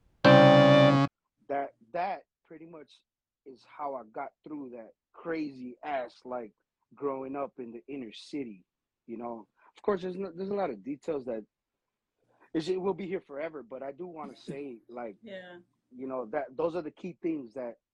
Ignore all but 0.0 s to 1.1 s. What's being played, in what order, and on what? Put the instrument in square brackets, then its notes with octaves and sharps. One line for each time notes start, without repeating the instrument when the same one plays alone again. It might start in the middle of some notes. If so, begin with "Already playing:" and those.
[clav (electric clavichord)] C2 C4 G5 [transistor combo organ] C#3 [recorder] D5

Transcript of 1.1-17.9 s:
that that pretty much is how I got through that crazy ass like growing up in the inner city. You know, of course, there's no, there's a lot of details that it will be here forever, but I do want to say like Yeah. you know that those are the key things that